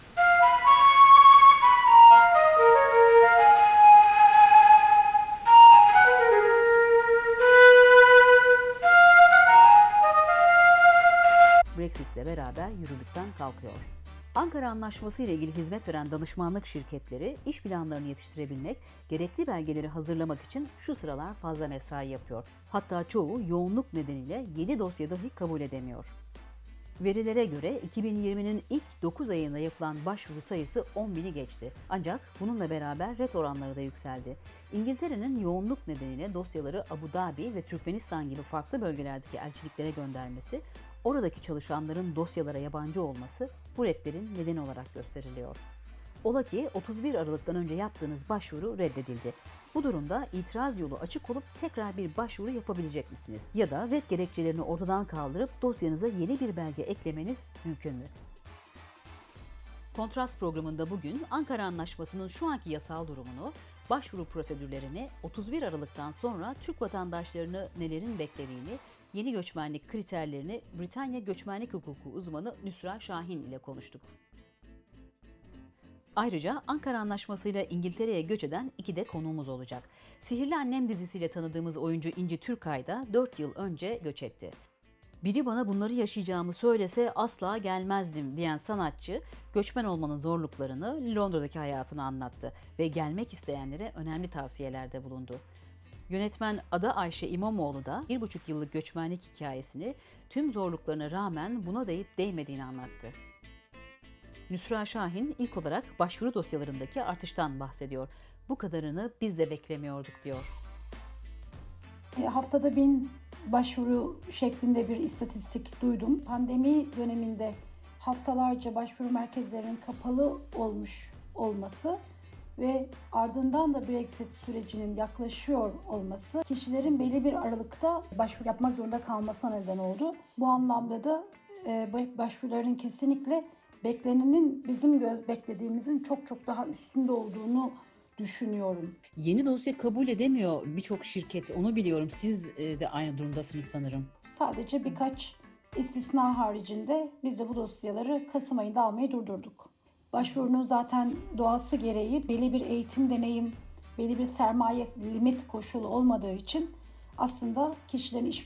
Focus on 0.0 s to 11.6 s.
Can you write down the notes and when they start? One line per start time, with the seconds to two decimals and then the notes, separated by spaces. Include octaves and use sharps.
0.17 F5
0.42 B5
0.66 C#6
1.62 B5
1.86 A#5
2.10 F5
2.34 D#5
2.58 A#4
2.74 C#5
2.90 A#4
3.06 A#4
3.22 F5
3.38 G#5
3.55 G#5
5.46 A#5
5.70 G#5
5.86 G#5
5.94 F#5
6.06 B4
6.19 A#4
6.31 G#4
6.43 A#4
7.39 B4
8.83 F5
9.31 F#5
9.47 A#5
9.63 G#5
9.91 G#5
10.03 D#5
10.15 D#5
10.27 F5
11.23 F5
11.39 F5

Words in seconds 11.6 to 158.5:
Brexit ile beraber yürürlükten kalkıyor. Ankara Anlaşması ile ilgili hizmet veren danışmanlık şirketleri iş planlarını yetiştirebilmek, gerekli belgeleri hazırlamak için şu sıralar fazla mesai yapıyor. Hatta çoğu yoğunluk nedeniyle yeni dosya dahi kabul edemiyor. Verilere göre 2020'nin ilk 9 ayında yapılan başvuru sayısı 10 bini geçti. Ancak bununla beraber ret oranları da yükseldi. İngiltere'nin yoğunluk nedeniyle dosyaları Abu Dhabi ve Türkmenistan gibi farklı bölgelerdeki elçiliklere göndermesi, oradaki çalışanların dosyalara yabancı olması bu retlerin nedeni olarak gösteriliyor. Ola ki 31 Aralık'tan önce yaptığınız başvuru reddedildi. Bu durumda itiraz yolu açık olup tekrar bir başvuru yapabilecek misiniz? Ya da red gerekçelerini ortadan kaldırıp dosyanıza yeni bir belge eklemeniz mümkün mü? Kontrast programında bugün Ankara Anlaşması'nın şu anki yasal durumunu, başvuru prosedürlerini, 31 Aralık'tan sonra Türk vatandaşlarını nelerin beklediğini, yeni göçmenlik kriterlerini Britanya Göçmenlik Hukuku uzmanı Nüsra Şahin ile konuştuk. Ayrıca Ankara Anlaşması ile İngiltere'ye göç eden iki de konuğumuz olacak. Sihirli Annem dizisiyle tanıdığımız oyuncu İnci Türkay da 4 yıl önce göç etti. Biri bana bunları yaşayacağımı söylese asla gelmezdim diyen sanatçı, göçmen olmanın zorluklarını, Londra'daki hayatını anlattı ve gelmek isteyenlere önemli tavsiyelerde bulundu. Yönetmen Ada Ayşe İmamoğlu da bir buçuk yıllık göçmenlik hikayesini tüm zorluklarına rağmen buna değip değmediğini anlattı. Nüsra Şahin ilk olarak başvuru dosyalarındaki artıştan bahsediyor. Bu kadarını biz de beklemiyorduk diyor. E, haftada bin başvuru şeklinde bir istatistik duydum. Pandemi döneminde haftalarca başvuru merkezlerinin kapalı olmuş olması ve ardından da Brexit sürecinin yaklaşıyor olması kişilerin belli bir aralıkta başvuru yapmak zorunda kalmasına neden oldu. Bu anlamda da e, başvuruların kesinlikle beklenenin bizim göz beklediğimizin çok çok daha üstünde olduğunu düşünüyorum. Yeni dosya kabul edemiyor birçok şirket. Onu biliyorum. Siz e, de aynı durumdasınız sanırım. Sadece birkaç istisna haricinde biz de bu dosyaları Kasım ayında almayı durdurduk. Başvurunun zaten doğası gereği belli bir eğitim deneyim, belli bir sermaye limit koşulu olmadığı için aslında kişilerin iş